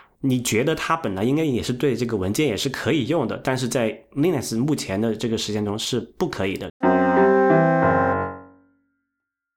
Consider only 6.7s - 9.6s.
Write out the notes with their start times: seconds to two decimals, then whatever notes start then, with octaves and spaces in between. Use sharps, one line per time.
6.83 F#2 C4
7.17 G3
7.50 E3
7.82 F#1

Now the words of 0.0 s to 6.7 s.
你觉得它本来应该也是对这个文件也是可以用的，但是在 Linux 目前的这个实践中是不可以的。